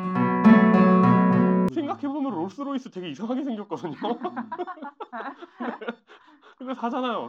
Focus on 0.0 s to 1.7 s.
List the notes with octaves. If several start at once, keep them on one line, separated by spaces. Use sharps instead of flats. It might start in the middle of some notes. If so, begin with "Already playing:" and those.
Already playing: F#3
B2
F#3 A3
F#3
B2
B2